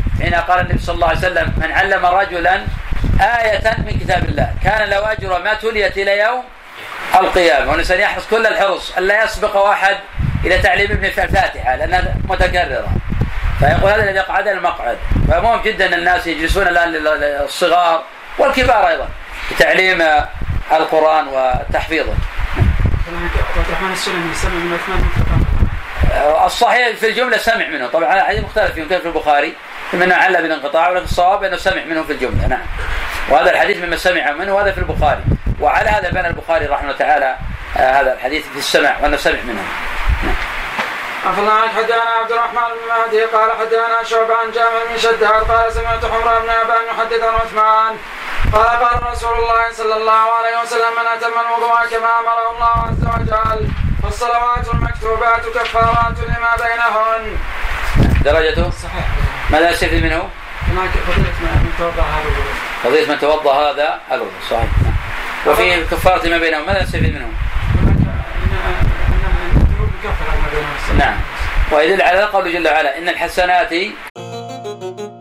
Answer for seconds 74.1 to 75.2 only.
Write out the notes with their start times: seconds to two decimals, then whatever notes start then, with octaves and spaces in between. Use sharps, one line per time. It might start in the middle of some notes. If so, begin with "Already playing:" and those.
74.16 A#2 F3
74.32 A#3
74.49 C4
74.65 G#3
74.81 F#3
74.98 G#3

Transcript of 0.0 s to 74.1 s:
حين قال النبي صلى الله عليه وسلم من علم رجلا آية من كتاب الله. كان له أجر ما تليت إلى يوم القيامة. والإنسان يحرص كل الحرص ألا يسبق أحد إلى تعليم ابن الفاتحة لأنها متكررة. فيقول هذا الذي قعد المقعد. فمهم جدا أن الناس يجلسون الآن للصغار والكبار أيضا لتعليم القرآن وتحفيظه. عبد الرحمن سمع من عثمان الصحيح في الجملة سمع منه. طبعا هذا حديث مختلف يمكن في البخاري. أنه علّ بالانقطاع ولكن الصواب أنه سمع منه في الجملة. نعم. وهذا الحديث مما سمع منه وهذا في البخاري. وعلى هذا بنى البخاري رحمه الله تعالى آه، هذا الحديث في السمع وأنه سمع منه. أفضل عنك حدثنا عبد الرحمن بن مهدي قال حدثنا شعبة عن جامع بن شداد قال سمعت حمراء بن أبان يحدث عن عثمان قال قال رسول الله صلى الله عليه وسلم من أتم الوضوء كما أمره الله عز وجل فالصلوات المكتوبات كفارات لما بينهن درجته صحيح ماذا يستفيد منه؟ هناك فضيلة من توضأ هذا الوضوء قضية من توضأ هذا الوضوء صحيح نعم. وفي كفارة ما بينهم ماذا نستفيد منه؟ هناك أن أن الذنوب كفر ما بينهن نعم. ويدل على قوله جل وعلا إن الحسنات